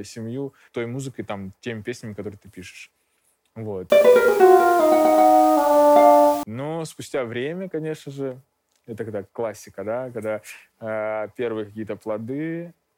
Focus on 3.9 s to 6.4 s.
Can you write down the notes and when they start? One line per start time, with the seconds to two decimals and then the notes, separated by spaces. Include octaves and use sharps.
3.92 D5
4.04 B4
4.16 A#4
4.28 G#4
4.40 F4 F#4
4.60 A#4
4.80 D#4 F5
4.92 F#5
5.05 F#5
5.18 F#5
5.57 D4
5.96 F5